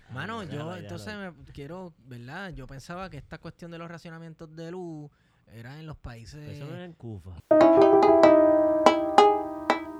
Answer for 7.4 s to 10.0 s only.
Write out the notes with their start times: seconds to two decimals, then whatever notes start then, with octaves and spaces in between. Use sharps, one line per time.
7.51 D#4
7.61 C#4 E4
7.77 D#4 G4
7.93 G4
8.03 E4 G#4
8.23 D#4 E4
8.86 E4
9.18 G#4
9.70 E4